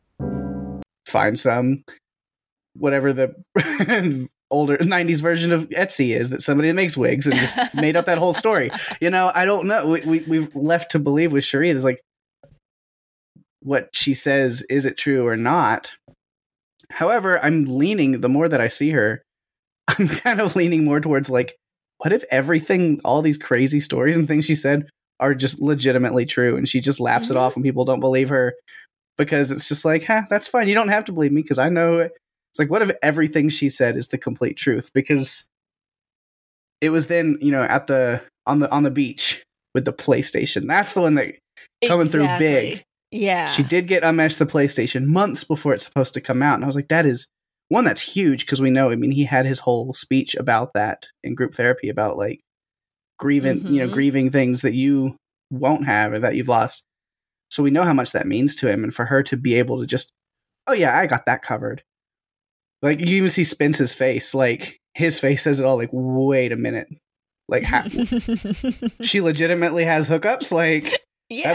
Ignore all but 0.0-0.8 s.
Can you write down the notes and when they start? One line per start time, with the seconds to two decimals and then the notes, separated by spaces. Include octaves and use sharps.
0.20 D2 C#3 G3 B3